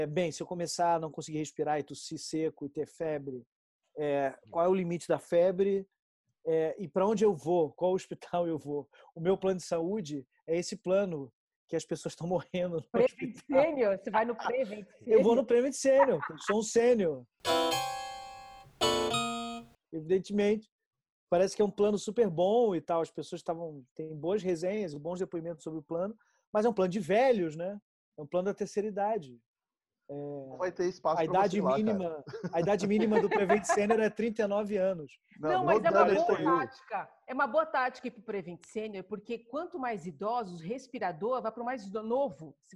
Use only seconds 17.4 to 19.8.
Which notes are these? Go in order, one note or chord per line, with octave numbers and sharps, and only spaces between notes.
C4 E4 F4 B4 C#5
C5 C#5 G5 G#5
A#1 F2 D4 A4 B5 C#6
A#3 D#6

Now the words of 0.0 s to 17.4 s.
bem, se eu começar a não conseguir respirar e tossir seco e ter febre, é, qual é o limite da febre? É, e para onde eu vou? Qual hospital eu vou? O meu plano de saúde é esse plano que as pessoas estão morrendo. Prevent Sênior, você vai no Prevent Eu vou no Prevent Sênior, sou um sênior,